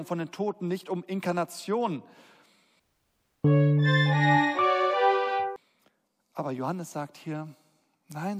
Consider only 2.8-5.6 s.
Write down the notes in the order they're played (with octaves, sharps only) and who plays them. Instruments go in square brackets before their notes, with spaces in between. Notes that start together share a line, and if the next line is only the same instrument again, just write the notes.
[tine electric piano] D3 [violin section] C#5
[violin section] C5 A6
D4 G#5 A#6
[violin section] F#4 C#5 D5 [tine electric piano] D6
[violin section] G4 B4